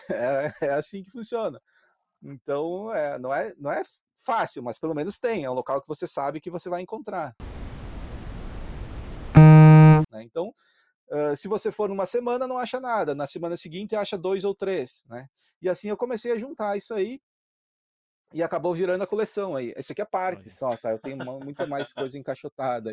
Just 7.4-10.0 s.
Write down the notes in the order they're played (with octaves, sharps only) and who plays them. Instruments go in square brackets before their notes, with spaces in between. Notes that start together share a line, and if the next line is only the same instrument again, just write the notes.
[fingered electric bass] D#3